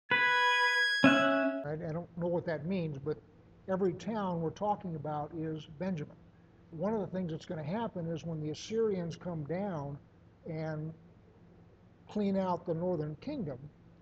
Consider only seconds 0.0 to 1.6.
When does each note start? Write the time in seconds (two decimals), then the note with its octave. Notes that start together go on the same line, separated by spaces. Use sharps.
0.11 B4 G#6
1.04 C#4 E5 F#6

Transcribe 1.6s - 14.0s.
I, I don't know what that means, but every town we're talking about is Benjamin one of the things that's going to happen is when the Assyrians come down and clean out the northern kingdom,